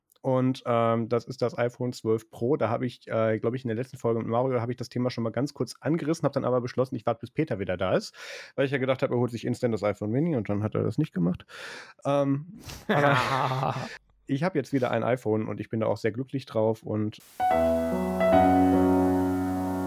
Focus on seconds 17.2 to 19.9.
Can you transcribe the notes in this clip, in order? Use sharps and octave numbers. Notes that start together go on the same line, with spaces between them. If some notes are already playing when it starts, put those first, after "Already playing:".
F#5
E2 E5
F#3
E5
F#2 D#5 F#5
F#3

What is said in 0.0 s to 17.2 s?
Und ähm, das ist das iPhone 12 Pro. Da habe ich, äh, glaube ich, in der letzten Folge mit Mario habe ich das Thema schon mal ganz kurz angerissen, habe dann aber beschlossen, ich warte, bis Peter wieder da ist, weil ich ja gedacht habe, er holt sich instant das iPhone Mini und dann hat er das nicht gemacht. Ähm, ich habe jetzt wieder ein iPhone und ich bin da auch sehr glücklich drauf und